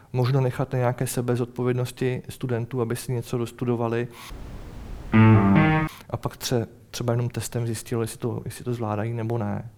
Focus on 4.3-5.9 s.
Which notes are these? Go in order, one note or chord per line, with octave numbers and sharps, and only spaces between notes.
A2
G2
D#3